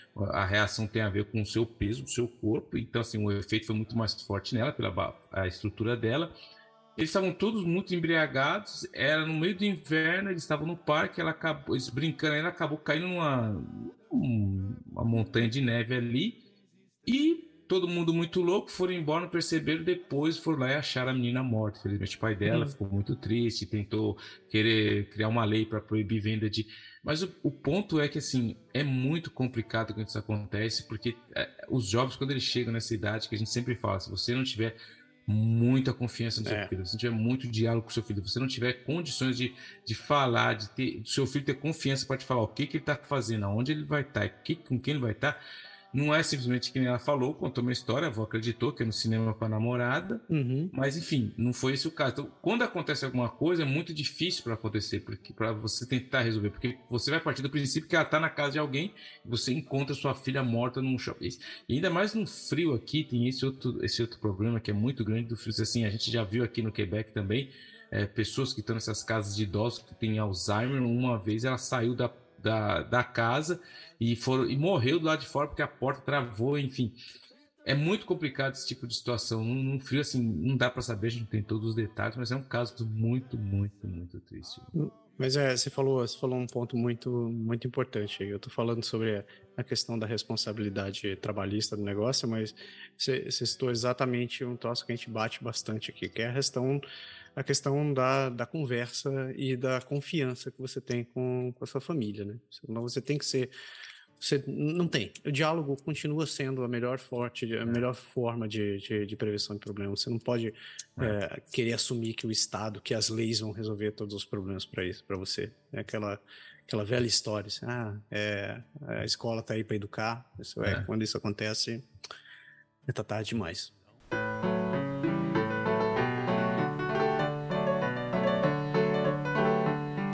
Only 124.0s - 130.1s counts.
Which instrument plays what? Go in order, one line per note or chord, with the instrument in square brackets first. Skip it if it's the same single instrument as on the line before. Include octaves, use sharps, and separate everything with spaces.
[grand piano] A2 B4
F#3 A3
C#3
E3 G3
A2 A4
B4
F#3 A3 A4
A4
B2 G4
G4
F#3 A3
F#4
D3 F#4
F#4
A3
G4
A4
D3 D5
F#3 D5
A3
C#5
B2 B4
D5
F#3 E5
A3
C#5
D5
D3 C#5
F#3 A3 A4
D5
D3 C#5
B4
F#3 A3 G4
A4
D3
G3